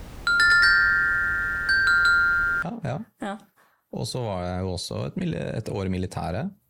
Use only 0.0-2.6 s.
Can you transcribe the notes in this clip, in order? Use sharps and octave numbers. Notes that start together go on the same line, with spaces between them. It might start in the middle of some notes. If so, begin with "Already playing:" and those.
F6
F6 A6
F6 A6
G6 A#6
G6
F6
F6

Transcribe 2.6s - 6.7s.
Ja, ja. Ja. Og så var jeg jo også et, et år i militæret,